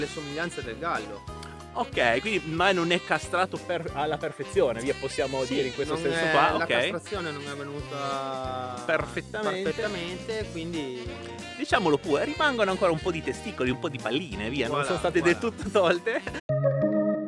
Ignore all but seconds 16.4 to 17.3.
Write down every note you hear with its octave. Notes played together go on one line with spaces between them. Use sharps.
C#3 D#5
C#5
D#5
G#3 D#4
D#5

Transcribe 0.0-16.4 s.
le somiglianze del gallo. Ok, quindi ma non è castrato per- alla perfezione, via possiamo Sì, dire in questo non senso è- qua, La ok? castrazione non è venuta Perfettamente. perfettamente, quindi Diciamolo pure, rimangono ancora un po' di testicoli, un po' di palline, via, non Voilà, sono state voilà. del tutto tolte.